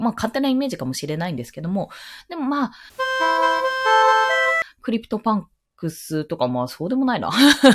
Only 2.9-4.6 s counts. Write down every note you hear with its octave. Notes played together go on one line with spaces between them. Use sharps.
C5
E4
C5
C5
A4
C5
E5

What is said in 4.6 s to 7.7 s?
CryptoPunks とか、まあそうでもないな。